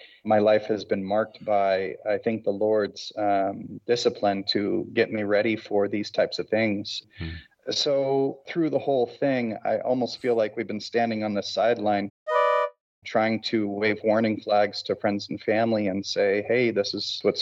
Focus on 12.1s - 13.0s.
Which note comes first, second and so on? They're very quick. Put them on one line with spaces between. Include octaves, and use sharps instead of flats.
D#5 B4 D5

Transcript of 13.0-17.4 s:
trying to wave warning flags to friends and family and say, hey, this is what's